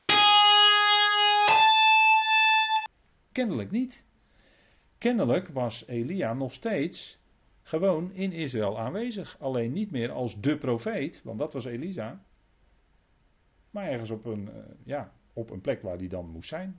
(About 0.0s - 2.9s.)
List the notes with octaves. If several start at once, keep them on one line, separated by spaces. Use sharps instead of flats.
G#4
A5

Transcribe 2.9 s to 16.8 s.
Kennelijk niet. Kennelijk was Elia nog steeds gewoon in Israël aanwezig. Alleen niet meer als de profeet, want dat was Elisa. Maar ergens op een, eh, ja, op een plek waar hij dan moest zijn.